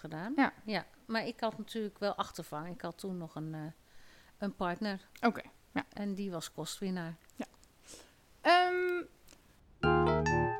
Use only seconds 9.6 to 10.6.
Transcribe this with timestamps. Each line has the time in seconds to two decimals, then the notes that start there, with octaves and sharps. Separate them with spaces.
9.83 D#2 F4 G#4 G5 F6
10.07 A#4 E5
10.26 A#2 A5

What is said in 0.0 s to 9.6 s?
gedaan. Ja. ja. Maar ik had natuurlijk wel achtervang. Ik had toen nog een, eh, een partner. Oké. En die was kostwinnaar. Ehm,